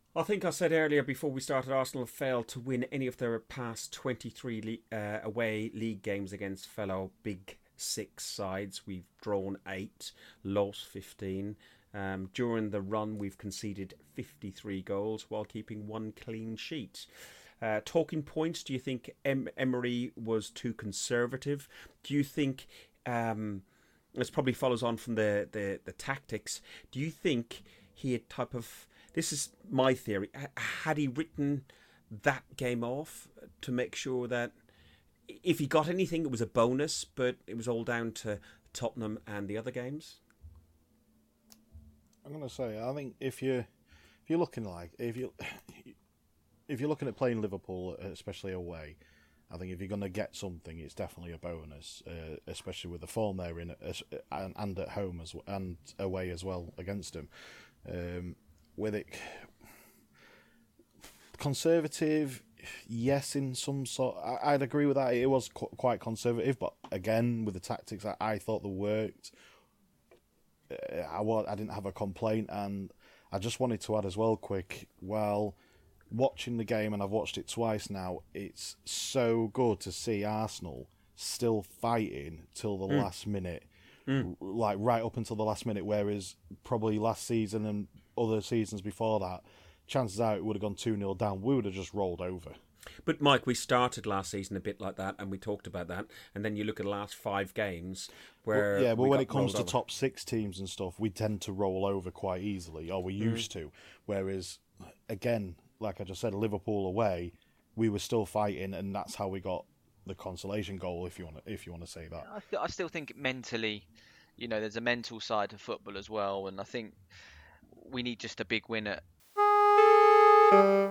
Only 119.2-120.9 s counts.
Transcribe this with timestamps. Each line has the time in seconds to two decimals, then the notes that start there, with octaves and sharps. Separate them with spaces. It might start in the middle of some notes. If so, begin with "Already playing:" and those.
119.37 G#4
119.78 A4
120.52 G3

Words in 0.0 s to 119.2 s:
I think I said earlier before we started, Arsenal failed to win any of their past 23 uh, away league games against fellow big six sides. We've drawn eight, lost 15. Um, during the run, we've conceded 53 goals while keeping one clean sheet. Uh, talking points, do you think em- Emery was too conservative? Do you think. Um, this probably follows on from the, the, the tactics. Do you think he had type of this is my theory. Had he written that game off to make sure that if he got anything, it was a bonus, but it was all down to Tottenham and the other games? I'm going to say, I think if you if you're looking like if you if you're looking at playing Liverpool, especially away, I think if you're going to get something, it's definitely a bonus, uh, especially with the form they're in, and, and at home as and away as well against them. Um, with it conservative, yes, in some sort. I, would agree with that. It was qu- quite conservative, but again, with the tactics, I, I thought they worked. Uh, I, I didn't have a complaint, and I just wanted to add as well, quick. Well, watching the game, and I've watched it twice now. It's so good to see Arsenal still fighting till the mm. last minute, mm. like right up until the last minute. Whereas probably last season and other seasons before that, chances are it would have gone 2 0 down. We would have just rolled over. But Mike, we started last season a bit like that, and we talked about that. And then you look at the last five games, where well, yeah, but when it comes to over. top six teams and stuff, we tend to roll over quite easily, or we mm. used to. Whereas, again, like I just said, Liverpool away, we were still fighting, and that's how we got the consolation goal, if you want to, if you want to say that. I, th- I still think mentally, you know, there's a mental side to football as well, and I think we need just a big win at